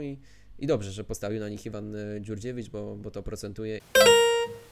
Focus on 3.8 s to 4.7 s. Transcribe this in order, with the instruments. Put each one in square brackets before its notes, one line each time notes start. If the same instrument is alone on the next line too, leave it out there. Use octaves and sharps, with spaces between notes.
[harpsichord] C5
E5
A#4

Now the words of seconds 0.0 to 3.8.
i, i dobrze, że postawił na nich Iwan Dziurdziewicz, bo, bo to procentuje